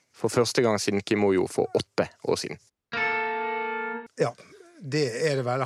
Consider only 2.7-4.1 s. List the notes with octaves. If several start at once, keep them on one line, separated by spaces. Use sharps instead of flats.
A#3 A4